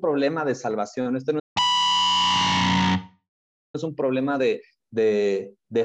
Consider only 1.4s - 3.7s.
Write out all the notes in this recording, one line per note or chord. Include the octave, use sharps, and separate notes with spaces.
F#2 B5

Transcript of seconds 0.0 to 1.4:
problema de salvación, esto no